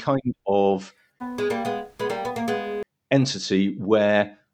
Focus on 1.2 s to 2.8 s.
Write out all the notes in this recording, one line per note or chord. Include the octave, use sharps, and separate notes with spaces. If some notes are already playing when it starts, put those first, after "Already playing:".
Already playing: B3
G#3
G3 A#3
G#3 B3
G#3 B3
G3 A#3
B3
A#3
G#3 B3